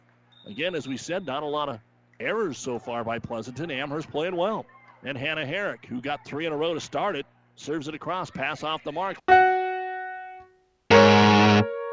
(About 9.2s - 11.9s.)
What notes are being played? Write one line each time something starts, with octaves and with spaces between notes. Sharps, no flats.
F#4 F#5
G#2 A#4 C#5